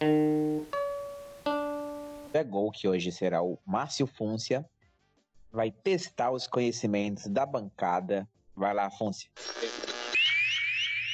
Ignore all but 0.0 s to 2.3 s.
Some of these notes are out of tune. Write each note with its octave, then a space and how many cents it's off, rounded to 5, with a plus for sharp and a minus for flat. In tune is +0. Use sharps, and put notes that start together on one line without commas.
D#3 -35
C#5 +40
D4 -10